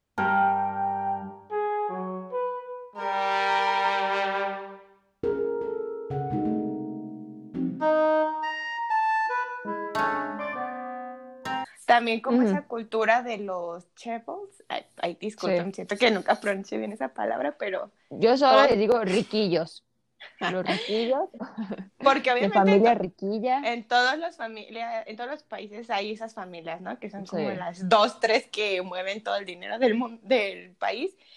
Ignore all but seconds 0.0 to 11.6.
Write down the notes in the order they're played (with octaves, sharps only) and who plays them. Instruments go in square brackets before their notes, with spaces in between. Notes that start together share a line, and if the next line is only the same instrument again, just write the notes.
[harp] G2 [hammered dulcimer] A#4 [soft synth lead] G5
[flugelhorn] G#4
F#3
B4
[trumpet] G3 [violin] A#4
[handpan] C#4 F4 G#4 A#4
A4
C#3 F#5
C3 G#3 D#4 F#4
A3
F3 G3 C4 D#4 F#4
[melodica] D#4
A#5
A5
B4
[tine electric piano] G#3 [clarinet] E4
[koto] A3 C#4 [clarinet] D4
[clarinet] D5 [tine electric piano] C6 D6 A6
[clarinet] B3 [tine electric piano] C5
[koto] C4 [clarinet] A#5